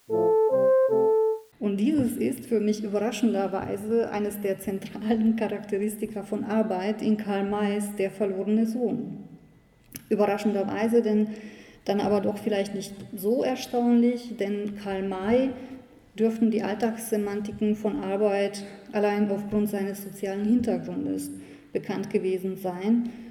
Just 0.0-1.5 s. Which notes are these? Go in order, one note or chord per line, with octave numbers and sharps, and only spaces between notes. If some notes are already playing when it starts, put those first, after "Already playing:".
A2 F3 A3 A4
C3 G3 C4 C5
C3 A3 C4 A4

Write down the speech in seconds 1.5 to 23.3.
Und dieses ist für mich überraschenderweise eines der zentralen Charakteristika von Arbeit in Karl Mays Der verlorene Sohn. Überraschenderweise, denn dann aber doch vielleicht nicht so erstaunlich, denn Karl May dürften die Alltagssemantiken von Arbeit allein aufgrund seines sozialen Hintergrundes bekannt gewesen sein